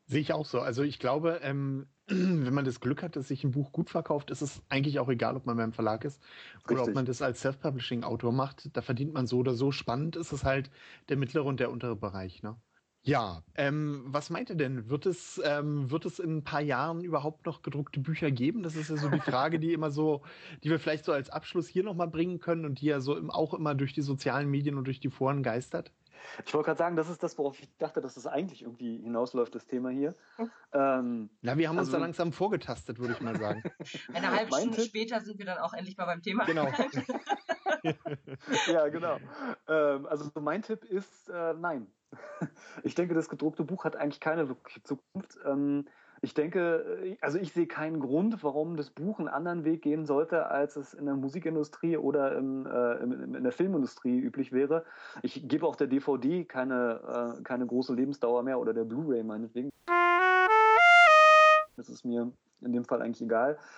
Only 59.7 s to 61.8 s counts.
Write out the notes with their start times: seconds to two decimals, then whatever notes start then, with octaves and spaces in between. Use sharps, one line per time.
59.89 F4
60.19 F#4
60.48 A4
60.78 F5
61.07 D#5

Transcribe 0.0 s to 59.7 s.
Sehe ich auch so. Also ich glaube, ähm, wenn man das Glück hat, dass sich ein Buch gut verkauft, ist es eigentlich auch egal, ob man beim Verlag ist Richtig. oder ob man das als Self-Publishing-Autor macht. Da verdient man so oder so. Spannend ist es halt der mittlere und der untere Bereich. Ne? Ja, ähm, was meint ihr denn? Wird es, ähm, wird es in ein paar Jahren überhaupt noch gedruckte Bücher geben? Das ist ja so die Frage, die immer so, die wir vielleicht so als Abschluss hier nochmal bringen können und die ja so im, auch immer durch die sozialen Medien und durch die Foren geistert. Ich wollte gerade sagen, das ist das, worauf ich dachte, dass das eigentlich irgendwie hinausläuft, das Thema hier. Ähm, Na, wir haben also, uns da langsam vorgetastet, würde ich mal sagen. Eine halbe Stunde Tipp, später sind wir dann auch endlich mal beim Thema. Genau. ja, genau. Ähm, also mein Tipp ist äh, nein. Ich denke, das gedruckte Buch hat eigentlich keine wirkliche Zukunft. Ähm, ich denke, äh, also ich sehe keinen Grund, warum das Buch einen anderen Weg gehen sollte, als es in der Musikindustrie oder im, äh, in der Filmindustrie üblich wäre. Ich gebe auch der DVD keine, äh, keine große Lebensdauer mehr oder der Blu-ray meinetwegen.